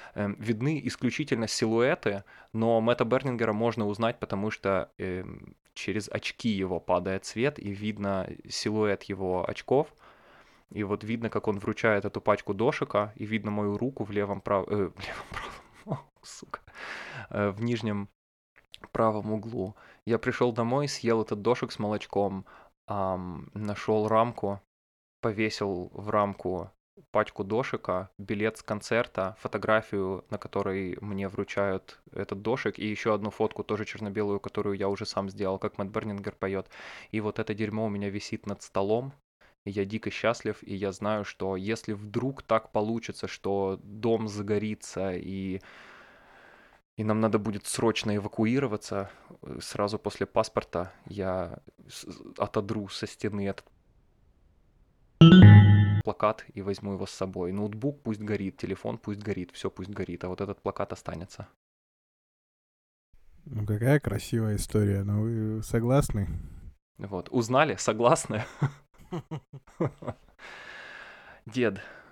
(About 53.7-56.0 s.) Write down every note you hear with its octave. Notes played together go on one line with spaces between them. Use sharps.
E3
F#3
G#2